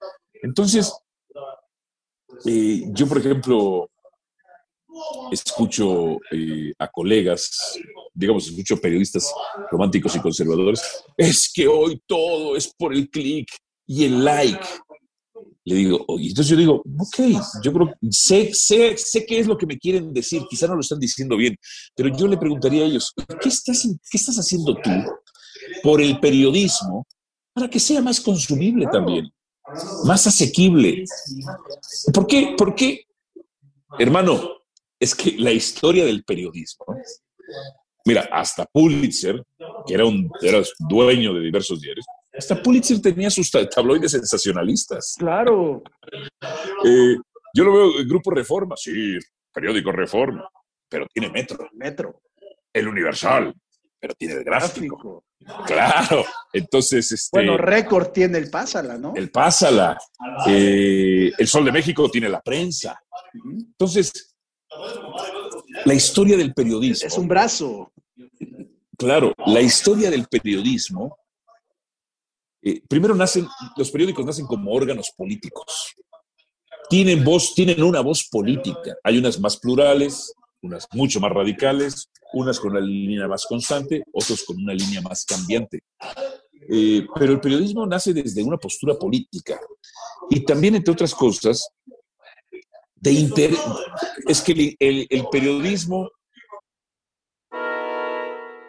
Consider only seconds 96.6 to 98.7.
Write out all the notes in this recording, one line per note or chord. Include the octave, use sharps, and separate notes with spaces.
B3 D#4 E4 F#4 A4 A#4